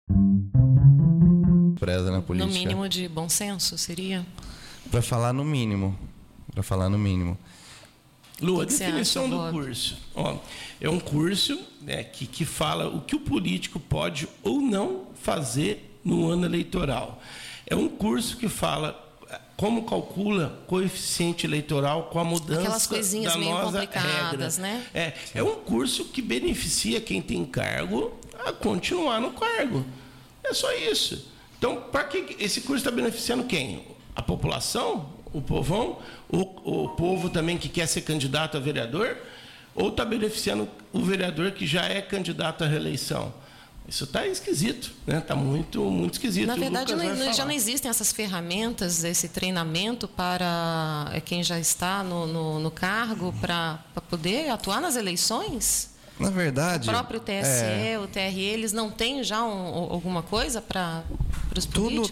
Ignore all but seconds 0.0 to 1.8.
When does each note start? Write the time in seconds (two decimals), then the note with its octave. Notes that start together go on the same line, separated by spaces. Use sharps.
0.10 G2
0.54 C3
0.77 C#3
0.99 E3
1.21 F3
1.44 F3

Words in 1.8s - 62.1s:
preza na política. No mínimo de bom senso, seria? Para falar no mínimo. Para falar no mínimo. Lu, a definição acha, do curso. Ó, é um curso né, que, que fala o que o político pode ou não fazer no ano eleitoral. É um curso que fala como calcula coeficiente eleitoral com a mudança Aquelas coisinhas da meio nossa complicadas, regra. né? É, é um curso que beneficia quem tem cargo a continuar no cargo. É só isso. Então, para que esse curso está beneficiando quem? A população? O povão? O, o povo também que quer ser candidato a vereador? Ou está beneficiando o vereador que já é candidato à reeleição? Isso está esquisito, né? Está muito, muito esquisito. Na verdade, não, já não existem essas ferramentas, esse treinamento para é, quem já está no, no, no cargo para poder atuar nas eleições? Na verdade. O próprio TSE, é... o TRE, eles não têm já um, alguma coisa para os políticos?